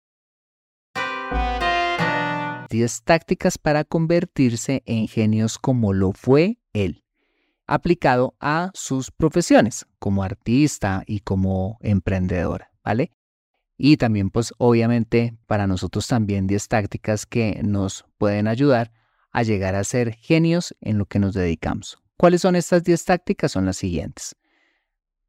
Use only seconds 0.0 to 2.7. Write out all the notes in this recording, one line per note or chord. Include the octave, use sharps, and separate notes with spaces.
C4 G4 B4
A1 B3
F4 C5 D#5
B2 E3 F#3 D4 D#5